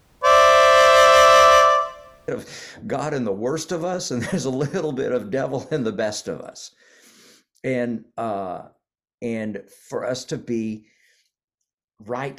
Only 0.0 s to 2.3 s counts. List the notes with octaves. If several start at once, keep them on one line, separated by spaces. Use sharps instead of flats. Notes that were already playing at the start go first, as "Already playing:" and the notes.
C5 D5 E5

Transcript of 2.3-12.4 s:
of God in the worst of us, and there's a little bit of devil in the best of us. And uh, and for us to be right